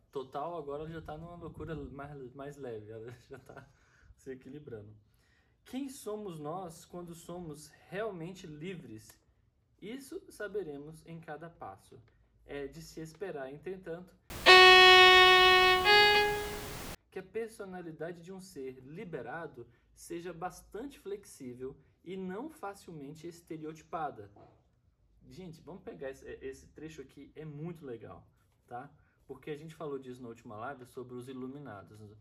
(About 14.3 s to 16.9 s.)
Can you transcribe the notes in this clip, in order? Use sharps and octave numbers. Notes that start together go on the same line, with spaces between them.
F#4
G#4